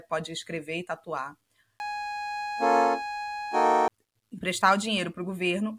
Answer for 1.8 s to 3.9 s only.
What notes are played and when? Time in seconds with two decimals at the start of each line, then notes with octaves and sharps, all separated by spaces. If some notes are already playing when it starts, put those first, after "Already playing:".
Already playing: G#5
2.60 A#3 C#4 F4 A4
3.53 A#3 D#4 F#4 A4 G5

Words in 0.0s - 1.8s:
pode escrever e tatuar.